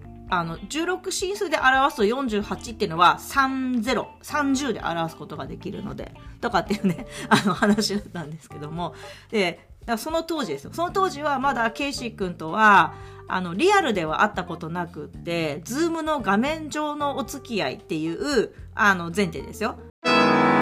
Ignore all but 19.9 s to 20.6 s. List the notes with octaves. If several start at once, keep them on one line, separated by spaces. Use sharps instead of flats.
F#2 D#3 G#3 B3 E4 E5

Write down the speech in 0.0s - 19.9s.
あの、16進数で表すと48っていうのは30、30で表すことができるので、とかっていうね、 あの話だったんですけども、で、その当時ですよ。その当時はまだケイシー君とは、あの、リアルでは会ったことなくって、 Zoom の画面上のお付き合いっていう、あの、前提ですよ。